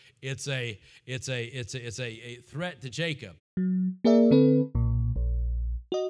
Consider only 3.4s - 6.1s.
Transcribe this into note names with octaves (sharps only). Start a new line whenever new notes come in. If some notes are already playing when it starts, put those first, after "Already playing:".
F#3
A#3 G#4 A#4 D5 E5
D3 C4 A4 B4
B1 A#2
A#1
F#4 D#5